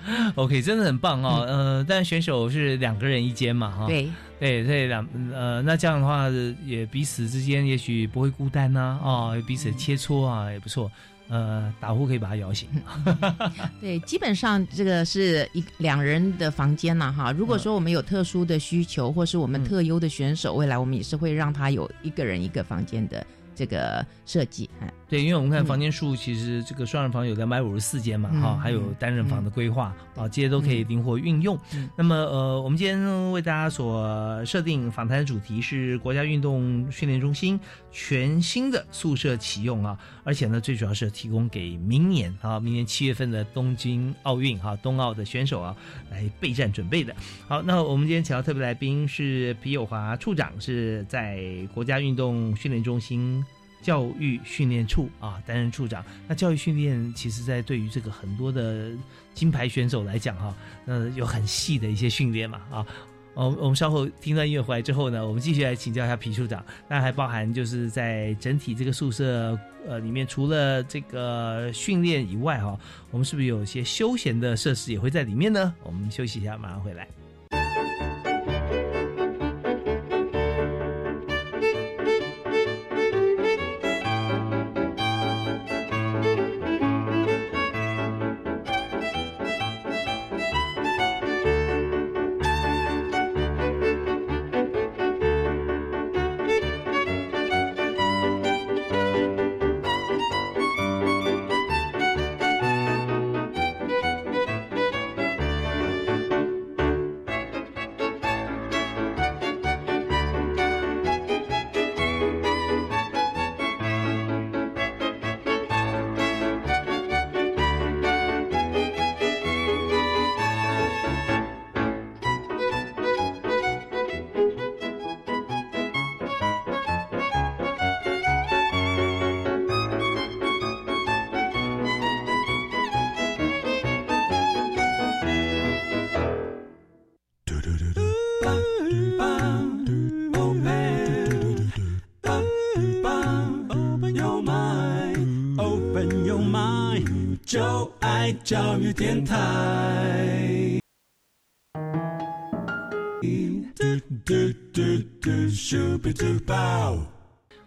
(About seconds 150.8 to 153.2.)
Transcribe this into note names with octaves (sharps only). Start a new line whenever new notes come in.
D#3
E3
G#5
A#1
F6
G#4